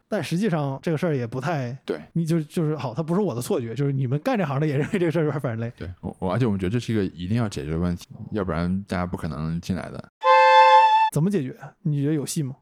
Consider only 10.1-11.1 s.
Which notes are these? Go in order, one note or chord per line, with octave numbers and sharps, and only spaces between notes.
C5 A5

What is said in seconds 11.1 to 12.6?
怎么解决？你觉得有戏吗？